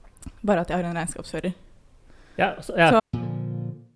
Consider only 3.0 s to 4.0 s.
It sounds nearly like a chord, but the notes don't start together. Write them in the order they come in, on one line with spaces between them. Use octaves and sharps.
A#2 F3 D3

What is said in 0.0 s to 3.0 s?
Bare at jeg har en regnskapsfører. Ja, så, ja, så.